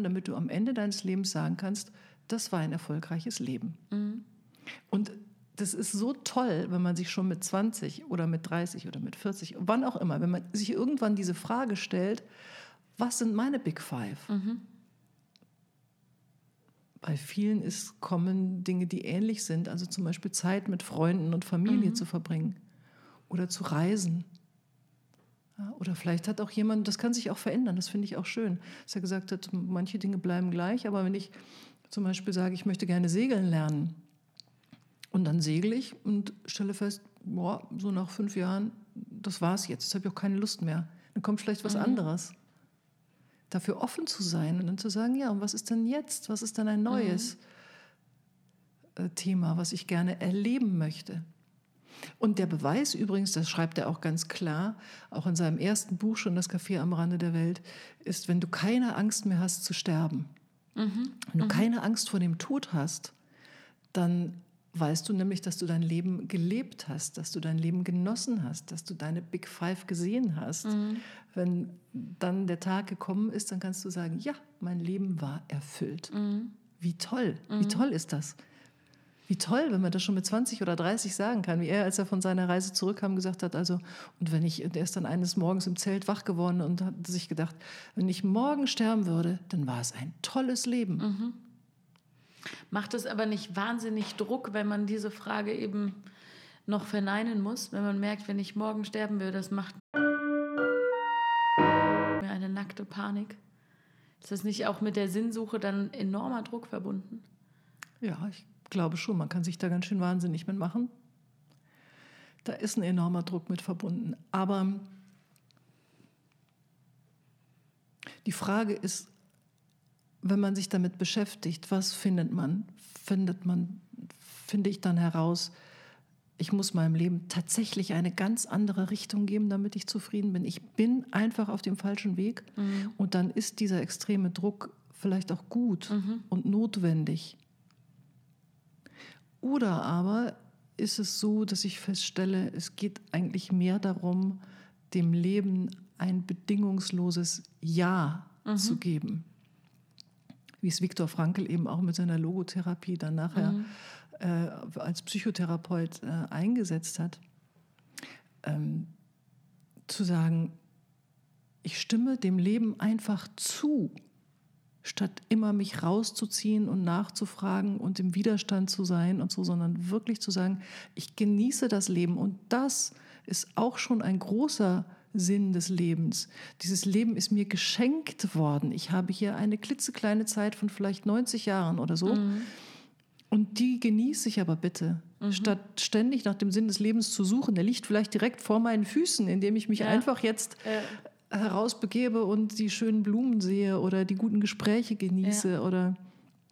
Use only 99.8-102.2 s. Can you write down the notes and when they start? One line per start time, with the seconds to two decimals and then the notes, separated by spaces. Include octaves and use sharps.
99.94 D4 F#6
100.58 B4 F6
100.92 A#5
101.58 E2 G#2 B5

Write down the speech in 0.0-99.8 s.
damit du am Ende deines Lebens sagen kannst, das war ein erfolgreiches Leben. Und das ist so toll, wenn man sich schon mit 20 oder mit 30 oder mit 40, wann auch immer, wenn man sich irgendwann diese Frage stellt, was sind meine Big Five? Bei vielen ist, kommen Dinge, die ähnlich sind, also zum Beispiel Zeit mit Freunden und Familie zu verbringen oder zu reisen. Ja, oder vielleicht hat auch jemand, das kann sich auch verändern, das finde ich auch schön, dass er gesagt hat, manche Dinge bleiben gleich, aber wenn ich zum Beispiel sage, ich möchte gerne segeln lernen und dann segle ich und stelle fest, boah, so nach fünf Jahren, das war's jetzt, jetzt habe ich auch keine Lust mehr. Dann kommt vielleicht was anderes. Dafür offen zu sein und dann zu sagen, ja, und was ist denn jetzt? Was ist denn ein neues äh, Thema, was ich gerne erleben möchte? Und der Beweis übrigens, das schreibt er auch ganz klar, auch in seinem ersten Buch schon, Das Café am Rande der Welt, ist, wenn du keine Angst mehr hast zu sterben, wenn du keine Angst vor dem Tod hast, dann weißt du nämlich, dass du dein Leben gelebt hast, dass du dein Leben genossen hast, dass du deine Big Five gesehen hast. Wenn dann der Tag gekommen ist, dann kannst du sagen, ja, mein Leben war erfüllt. Wie toll, wie toll ist das? Wie toll, wenn man das schon mit 20 oder 30 sagen kann, wie er, als er von seiner Reise zurückkam, gesagt hat, also, und wenn ich, und er ist dann eines Morgens im Zelt wach geworden und hat sich gedacht, wenn ich morgen sterben würde, dann war es ein tolles Leben. Macht es aber nicht wahnsinnig Druck, wenn man diese Frage eben noch verneinen muss, wenn man merkt, wenn ich morgen sterben würde, das macht